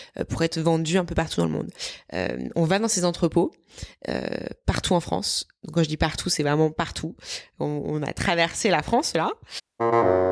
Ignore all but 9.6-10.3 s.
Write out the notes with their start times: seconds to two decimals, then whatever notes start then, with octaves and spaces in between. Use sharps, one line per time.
9.80 A#2
9.92 A#2
10.03 F#2